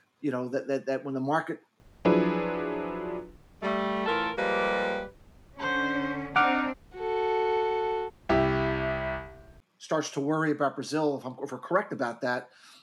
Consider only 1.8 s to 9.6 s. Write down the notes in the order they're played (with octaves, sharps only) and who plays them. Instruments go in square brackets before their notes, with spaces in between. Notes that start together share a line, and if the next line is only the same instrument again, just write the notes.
[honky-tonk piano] F3 F#3 D4 E4 G#4 B4
[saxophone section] G3 A3
A2 E3 F4 A4 A#4
F3 G3 G#3 A#3 G4 B4
[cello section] D3 C#4 [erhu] C5
[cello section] C4 D4 [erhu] D#4 [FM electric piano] F#5 D6 F6
[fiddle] F#4 A4
[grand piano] C2 E4 G4